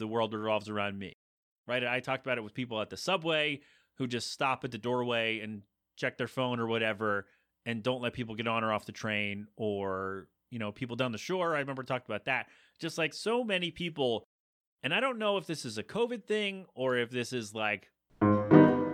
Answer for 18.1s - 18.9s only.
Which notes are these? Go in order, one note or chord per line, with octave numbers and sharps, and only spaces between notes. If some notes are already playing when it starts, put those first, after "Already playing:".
G#2
D#3 G3 B3 D#4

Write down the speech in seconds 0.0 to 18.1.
the world revolves around me. Right? I talked about it with people at the subway who just stop at the doorway and check their phone or whatever and don't let people get on or off the train or, you know, people down the shore. I remember talked about that. Just like so many people and I don't know if this is a COVID thing or if this is like,